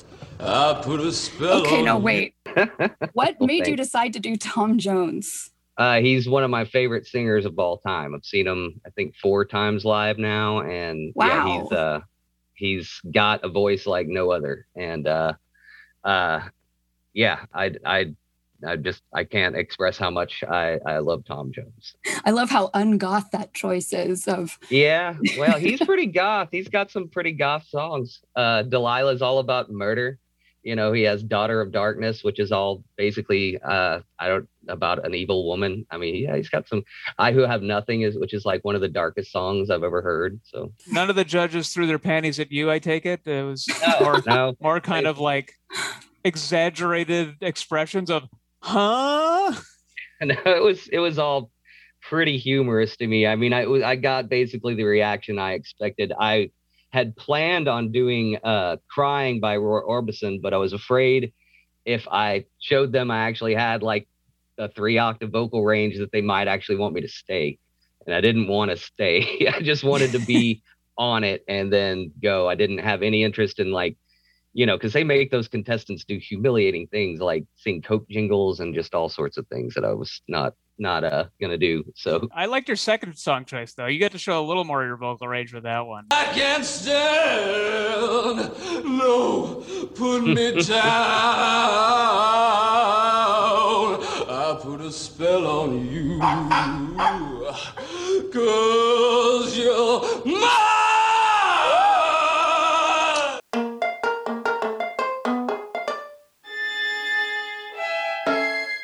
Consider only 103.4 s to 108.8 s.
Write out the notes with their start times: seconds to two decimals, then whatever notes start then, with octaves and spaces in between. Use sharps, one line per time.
103.53 A#3
103.82 F5
104.03 A#4
104.26 A#3
104.45 A#4
104.62 A3
104.80 F5
104.99 C5
105.25 B3
105.49 G#4
105.75 F5
105.88 D5
106.47 G#4 A6
107.75 E5 G5 G#5
108.26 C#4 A4 E5 G#6 C7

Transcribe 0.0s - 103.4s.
I put a spell Okay, on no, wait. What Well, made you decide to do Tom Jones? Uh, he's one of my favorite singers of all time. I've seen him, I think, four times live now, and yeah, Wow. he's uh, he's got a voice like no other. And uh, uh, yeah, I I I just I can't express how much I I love Tom Jones. I love how ungoth that choice is of Yeah, well, he's pretty goth. He's got some pretty goth songs. Uh, Delilah's all about murder. You know, he has Daughter of Darkness, which is all basically uh, I don't about an evil woman. I mean, yeah, he's got some. I who have nothing is, which is like one of the darkest songs I've ever heard. So none of the judges threw their panties at you. I take it. It was No, more, no. more kind of like exaggerated expressions of huh. and it was it was all pretty humorous to me. I mean, I I got basically the reaction I expected. I had planned on doing uh crying by Roy Orbison, but I was afraid if I showed them I actually had like a three octave vocal range that they might actually want me to stay. And I didn't want to stay. I just wanted to be on it and then go. I didn't have any interest in like you know, because they make those contestants do humiliating things like sing Coke jingles and just all sorts of things that I was not not uh gonna do. So I liked your second song choice though. You get to show a little more of your vocal range with that one. I can't stand. No, put me down. I put a spell on you. Cause you're mine.